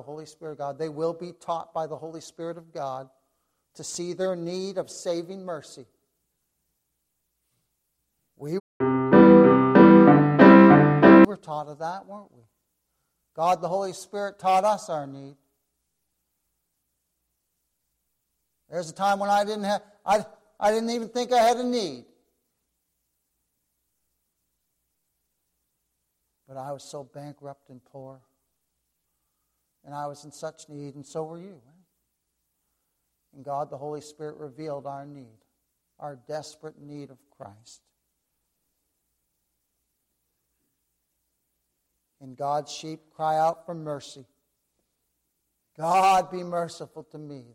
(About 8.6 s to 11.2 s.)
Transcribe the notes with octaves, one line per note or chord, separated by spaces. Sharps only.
C3
E3 G3 B3
C3
E3 G3 B3
D3
G3 C4 E4
D3
G3 C4 E4